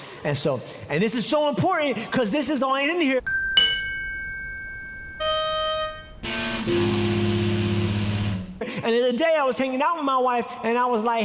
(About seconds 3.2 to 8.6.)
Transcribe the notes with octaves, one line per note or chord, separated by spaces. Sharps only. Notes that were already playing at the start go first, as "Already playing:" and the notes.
G6
C#7 F#7
D#5
A#2 A3
F2 G#2 F3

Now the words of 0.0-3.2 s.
And so, and this is so important because this is all in here.